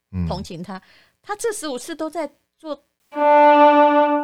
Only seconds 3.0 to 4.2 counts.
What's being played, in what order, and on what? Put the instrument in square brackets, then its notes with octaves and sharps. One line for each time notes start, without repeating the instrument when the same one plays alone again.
[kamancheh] D4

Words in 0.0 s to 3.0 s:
同情他，他这十五次都在做